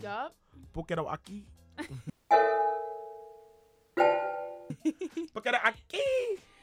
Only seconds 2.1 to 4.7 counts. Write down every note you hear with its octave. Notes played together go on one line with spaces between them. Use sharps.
A4 A#4 C#5 E5 G#5
F4 B4 C5 D5 G5 A5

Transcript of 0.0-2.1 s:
Yup. Porque aquí.